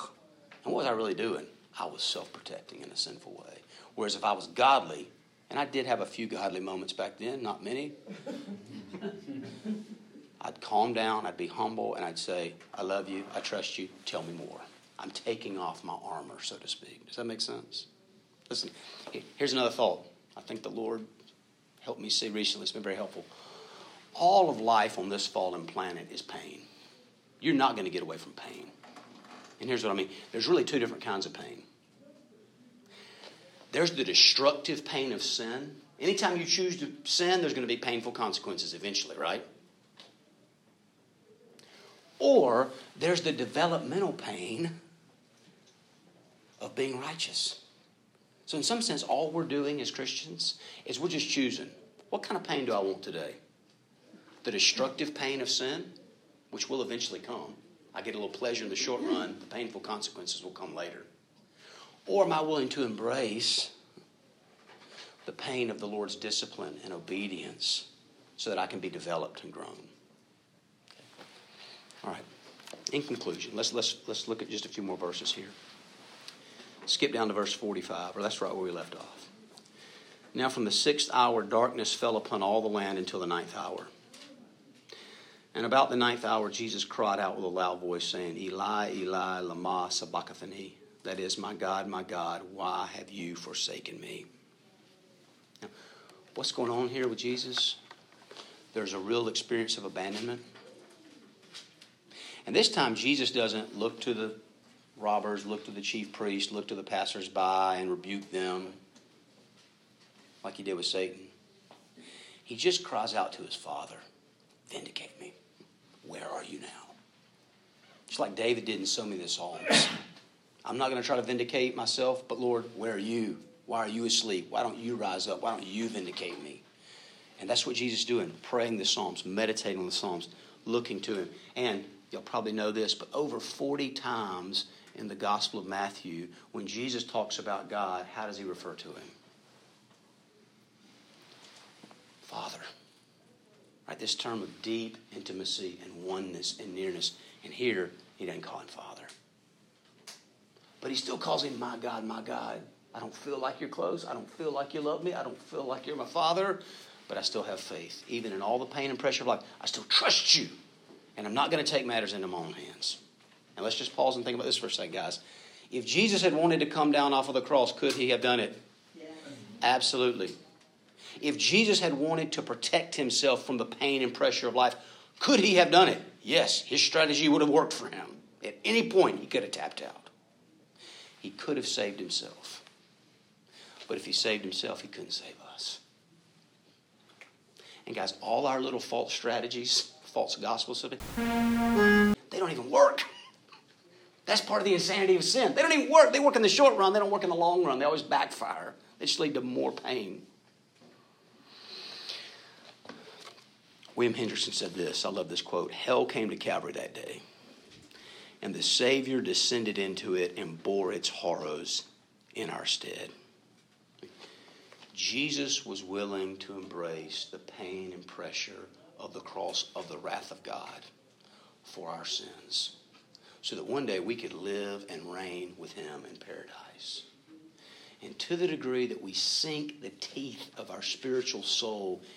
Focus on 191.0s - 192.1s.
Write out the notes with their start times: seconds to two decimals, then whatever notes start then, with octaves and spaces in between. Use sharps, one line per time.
191.17 A#3
191.75 G#3 G#4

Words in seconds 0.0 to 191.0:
and what was I really doing? I was self protecting in a sinful way. Whereas if I was godly, and I did have a few godly moments back then, not many, I'd calm down, I'd be humble, and I'd say, I love you, I trust you, tell me more. I'm taking off my armor, so to speak. Does that make sense? Listen, here's another thought. I think the Lord helped me see recently. It's been very helpful. All of life on this fallen planet is pain. You're not going to get away from pain. And here's what I mean there's really two different kinds of pain. There's the destructive pain of sin. Anytime you choose to sin, there's going to be painful consequences eventually, right? Or there's the developmental pain of being righteous. So, in some sense, all we're doing as Christians is we're just choosing what kind of pain do I want today? The destructive pain of sin, which will eventually come. I get a little pleasure in the short run, the painful consequences will come later. Or am I willing to embrace the pain of the Lord's discipline and obedience so that I can be developed and grown? All right. In conclusion, let's, let's, let's look at just a few more verses here. Skip down to verse 45, or that's right where we left off. Now, from the sixth hour, darkness fell upon all the land until the ninth hour. And about the ninth hour, Jesus cried out with a loud voice, saying, Eli, Eli, lama sabachthani. That is, my God, my God, why have you forsaken me? Now, what's going on here with Jesus? There's a real experience of abandonment. And this time, Jesus doesn't look to the robbers, look to the chief priest, look to the passersby, and rebuke them like he did with Satan. He just cries out to his Father, Vindicate me. Where are you now? Just like David did in so many of the Psalms. I'm not going to try to vindicate myself, but Lord, where are you? Why are you asleep? Why don't you rise up? Why don't you vindicate me? And that's what Jesus is doing, praying the Psalms, meditating on the Psalms, looking to Him. And You'll probably know this, but over 40 times in the Gospel of Matthew, when Jesus talks about God, how does he refer to him? Father. Right, this term of deep intimacy and oneness and nearness. And here, he doesn't call him Father. But he still calls him my God, my God. I don't feel like you're close. I don't feel like you love me. I don't feel like you're my Father. But I still have faith. Even in all the pain and pressure of life, I still trust you. And I'm not going to take matters into my own hands. And let's just pause and think about this for a second, guys. If Jesus had wanted to come down off of the cross, could he have done it? Yeah. Absolutely. If Jesus had wanted to protect himself from the pain and pressure of life, could he have done it? Yes, his strategy would have worked for him. At any point, he could have tapped out. He could have saved himself. But if he saved himself, he couldn't save us. And guys, all our little false strategies false gospels,